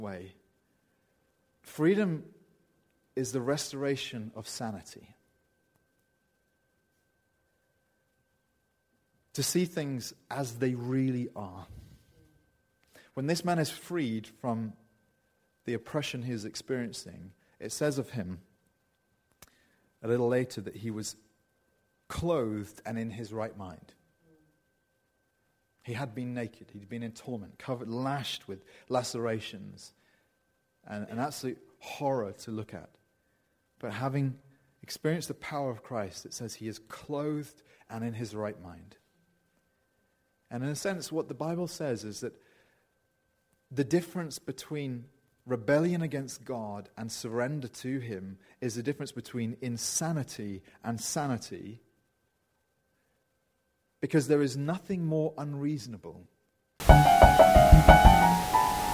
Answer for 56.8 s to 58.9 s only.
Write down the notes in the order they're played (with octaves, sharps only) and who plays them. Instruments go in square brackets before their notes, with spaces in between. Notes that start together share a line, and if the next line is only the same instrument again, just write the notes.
[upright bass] D3 [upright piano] F#5 G#5
[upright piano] F5 G5
[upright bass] D3 [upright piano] F#5 G#5
[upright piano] E5 F#5
[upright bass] C#3 [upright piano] D#5 F5
[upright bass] D#3
[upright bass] D#3 [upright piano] F#5 G#5
[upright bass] F3 [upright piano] G5 A5
[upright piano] G#5 A#5
A5 B5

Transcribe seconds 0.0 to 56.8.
way freedom is the restoration of sanity. To see things as they really are. When this man is freed from the oppression he is experiencing, it says of him a little later that he was clothed and in his right mind. He had been naked, he'd been in torment, covered, lashed with lacerations, and an absolute horror to look at. But having experienced the power of Christ, it says he is clothed and in his right mind. And in a sense, what the Bible says is that the difference between rebellion against God and surrender to Him is the difference between insanity and sanity because there is nothing more unreasonable,